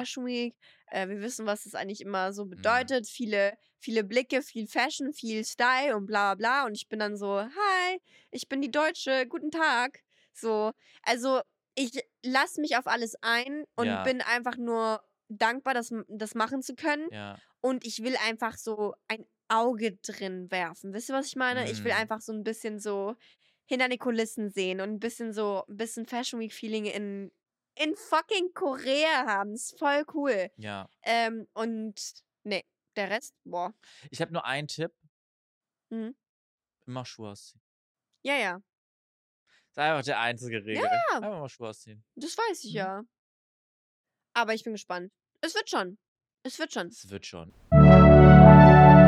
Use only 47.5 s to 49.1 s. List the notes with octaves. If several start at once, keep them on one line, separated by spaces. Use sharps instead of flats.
D2 D3 F#3 E5
F#5
D2 D3 F#3 A5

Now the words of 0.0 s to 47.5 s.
Fashion Week. Äh, wir wissen, was das eigentlich immer so Mhm. bedeutet. Viele, viele Blicke, viel Fashion, viel Style und bla bla bla. Und ich bin dann so, hi, ich bin die Deutsche, guten Tag. So, also ich lasse mich auf alles ein und Ja. bin einfach nur dankbar, das, das machen zu können. Ja. Und ich will einfach so ein Auge drin werfen. Wisst ihr, was ich meine? Ich will Mhm. einfach so ein bisschen so hinter die Kulissen sehen und ein bisschen so, ein bisschen Fashion Week Feeling in, in fucking Korea haben. Ist voll cool. Ja. Ähm, und nee, der Rest, boah. Ich habe nur einen Tipp. Mhm. Immer Schuhe ausziehen. Ja, ja, ist einfach der einzige Regel. Einfach mal Schuhe ausziehen. das weiß ich Mhm. ja. Aber ich bin gespannt. Es wird schon. Es wird schon. Es wird schon.